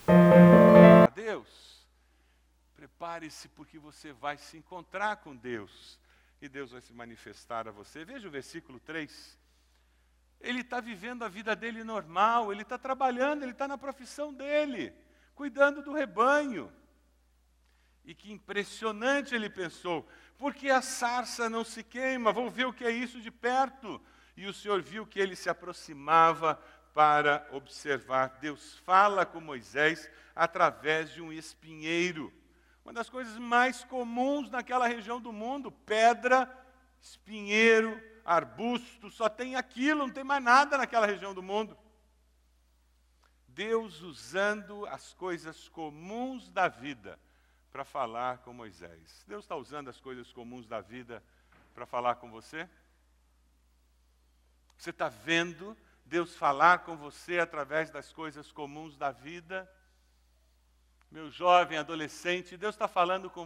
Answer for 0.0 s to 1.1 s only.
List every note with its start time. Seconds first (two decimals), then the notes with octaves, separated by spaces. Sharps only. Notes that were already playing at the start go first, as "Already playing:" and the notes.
0.08 F3 D#5
0.31 F3 C5
0.53 A3 D5
0.68 D5
0.75 F3
0.83 E5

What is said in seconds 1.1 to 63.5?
a Deus? Prepare-se porque você vai se encontrar com Deus e Deus vai se manifestar a você. Veja o versículo 3. Ele está vivendo a vida dele normal, ele está trabalhando, ele está na profissão dele cuidando do rebanho. E que impressionante ele pensou, porque a sarça não se queima, vou ver o que é isso de perto. E o Senhor viu que ele se aproximava para observar. Deus fala com Moisés através de um espinheiro. Uma das coisas mais comuns naquela região do mundo: pedra, espinheiro, arbusto, só tem aquilo, não tem mais nada naquela região do mundo. Deus usando as coisas comuns da vida para falar com Moisés. Deus está usando as coisas comuns da vida para falar com você? Você está vendo Deus falar com você através das coisas comuns da vida? Meu jovem, adolescente, Deus está falando com